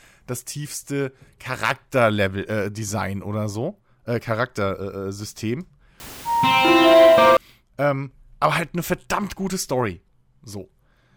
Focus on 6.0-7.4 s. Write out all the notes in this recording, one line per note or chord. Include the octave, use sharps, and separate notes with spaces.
A#5
C4
E4 F4
E5
A#3 C5 A#5 D6